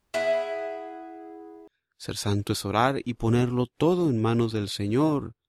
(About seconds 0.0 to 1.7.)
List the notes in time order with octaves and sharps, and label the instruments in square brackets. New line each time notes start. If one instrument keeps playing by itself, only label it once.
[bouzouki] E4 G#4 F#5